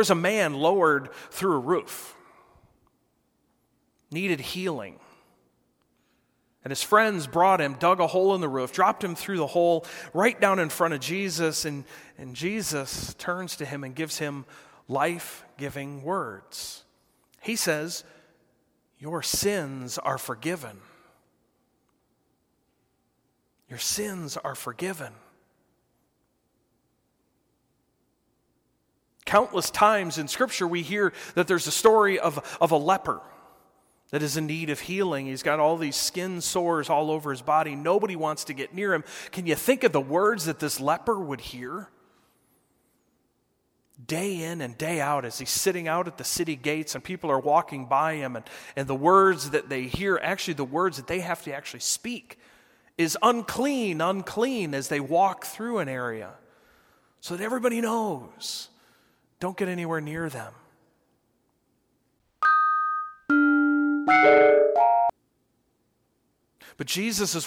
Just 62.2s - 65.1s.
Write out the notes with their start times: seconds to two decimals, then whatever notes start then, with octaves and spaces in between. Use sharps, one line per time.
62.43 D#6 G6
63.30 D4 F6
64.07 D#4 F#5 E6 F#6 C7 C#7
64.23 G#4 A4 D5 D#5
64.76 F5 G#5 A#5